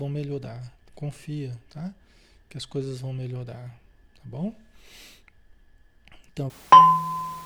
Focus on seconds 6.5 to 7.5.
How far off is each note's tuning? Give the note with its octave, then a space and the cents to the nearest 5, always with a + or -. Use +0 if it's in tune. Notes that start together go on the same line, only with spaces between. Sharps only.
C6 -45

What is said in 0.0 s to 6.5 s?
vão melhorar. Confia, tá? Que as coisas vão melhorar, tá bom? Então